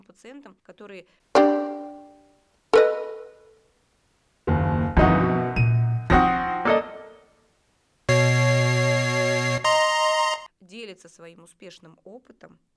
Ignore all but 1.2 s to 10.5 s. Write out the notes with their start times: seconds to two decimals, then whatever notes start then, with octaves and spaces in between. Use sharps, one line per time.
1.35 D4 G4 D5
2.73 A4 B4 D#5
4.47 F#1 D#2
4.97 G1 F#2 E3 F3 C4 D#4 F#4
5.20 B2
5.56 A#2 D#7
6.10 F3 C4 D4 D#4 F#4 F#5 D#6 A#6
6.65 A#3 A4 D5 D#5
8.09 B2 C#5 C7
9.64 D#5 A#5 C6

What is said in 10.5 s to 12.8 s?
делится своим успешным опытом